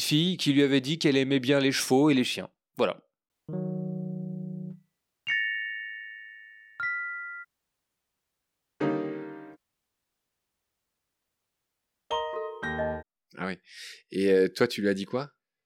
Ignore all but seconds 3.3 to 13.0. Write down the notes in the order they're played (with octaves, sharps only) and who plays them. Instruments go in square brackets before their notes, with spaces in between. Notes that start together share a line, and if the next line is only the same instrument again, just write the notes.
[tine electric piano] D#3 F#3
[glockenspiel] A6 A#6 C#7 F7
F6 B6
[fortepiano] D3 D#3 G3 A#3 C#4 D#4
[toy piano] A#4 A#5 C6 [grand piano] D#5 G7
[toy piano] F#4 A4
[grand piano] D#2 G6 A#6
[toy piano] D#4 D#5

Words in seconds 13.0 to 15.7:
Ah oui. Et euh, toi, tu lui as dit quoi?